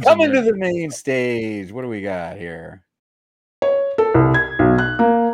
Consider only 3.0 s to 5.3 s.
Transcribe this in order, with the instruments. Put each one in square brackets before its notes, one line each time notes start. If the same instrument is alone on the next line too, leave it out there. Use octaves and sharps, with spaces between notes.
[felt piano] C#5
A4
C2
G#6
B1
F#6
A#3